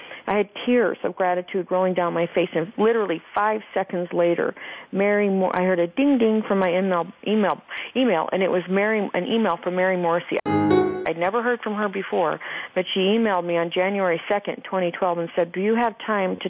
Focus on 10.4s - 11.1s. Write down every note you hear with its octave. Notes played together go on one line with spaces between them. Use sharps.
G#2 D#3 G#4
F#4